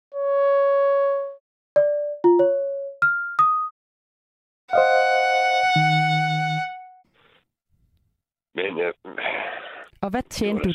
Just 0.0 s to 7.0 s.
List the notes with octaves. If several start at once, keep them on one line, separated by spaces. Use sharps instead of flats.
C#5
D5
F4
C#5
F6
D#6
C5 D#5 F5 F#5
D#3